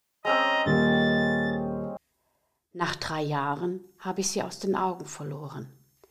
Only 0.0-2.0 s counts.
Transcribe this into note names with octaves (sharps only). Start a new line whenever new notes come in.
G#3 C4 C#4 D#5 A#5
D#1 A#3 A6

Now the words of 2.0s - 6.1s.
Nach drei Jahren habe ich sie aus den Augen verloren.